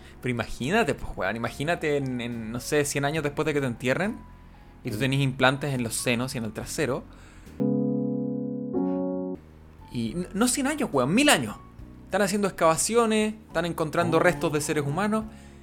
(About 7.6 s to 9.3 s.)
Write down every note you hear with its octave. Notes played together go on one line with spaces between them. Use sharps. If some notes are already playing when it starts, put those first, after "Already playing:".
Already playing: C#3 G#3 B3
F#3 C#4 F#4